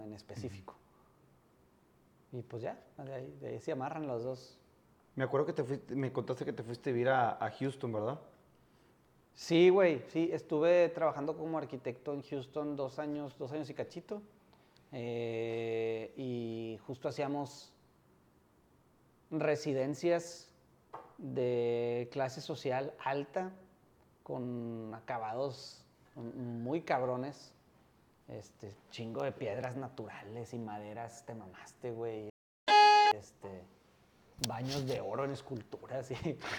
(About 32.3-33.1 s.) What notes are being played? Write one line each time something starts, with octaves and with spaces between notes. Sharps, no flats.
G#4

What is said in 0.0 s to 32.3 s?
En específico. Y pues ya, de ahí, de ahí, se amarran los dos. Me acuerdo que te fuiste, me contaste que te fuiste a vivir a, a Houston, ¿verdad? Sí, güey, sí, estuve trabajando como arquitecto en Houston dos años, dos años y cachito. Eh, y justo hacíamos residencias de clase social alta con acabados muy cabrones. Este, chingo de piedras naturales y maderas, te mamaste, güey.